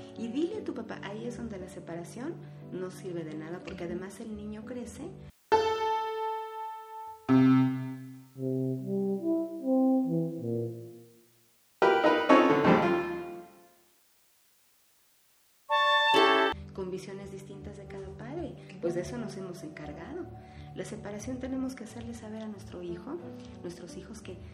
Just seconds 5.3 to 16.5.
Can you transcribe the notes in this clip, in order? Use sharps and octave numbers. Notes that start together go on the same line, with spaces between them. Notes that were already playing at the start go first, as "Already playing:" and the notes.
A4
C3
C3
G3
E4
C4
E3
A#2
G4 A#4 B4
D#4 A#4 B4
C4 C#4 D#4 F4 A4 C#5
D3
D#2 C#3 F3 G3
F4
D5 A5 C#6
C#4 E4 G4 A4